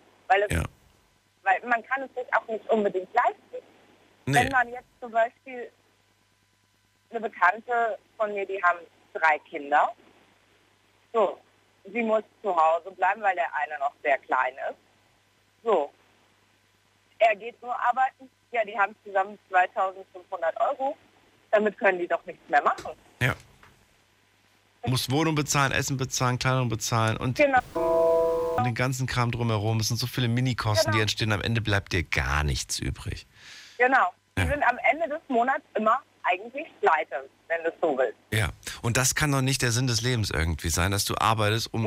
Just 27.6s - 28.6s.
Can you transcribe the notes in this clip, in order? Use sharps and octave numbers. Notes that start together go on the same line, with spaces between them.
E3 F3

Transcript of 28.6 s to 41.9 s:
und den ganzen Kram drumherum. Es sind so viele Minikosten, die entstehen. Am Ende bleibt dir gar nichts übrig. Genau. Die Ja. sind am Ende des Monats immer eigentlich pleite, wenn du es so willst. Ja. Und das kann doch nicht der Sinn des Lebens irgendwie sein, dass du arbeitest, um,